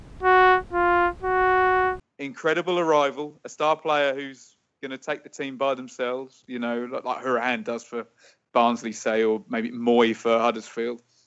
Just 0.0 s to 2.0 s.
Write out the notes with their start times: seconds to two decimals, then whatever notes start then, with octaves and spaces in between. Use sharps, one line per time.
0.23 F#4
0.73 F4
1.23 F#4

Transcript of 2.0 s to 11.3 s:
incredible arrival, a star player who's going to take the team by themselves, you know, like, like does for Barnsley, say, or maybe Mooy for Huddersfield.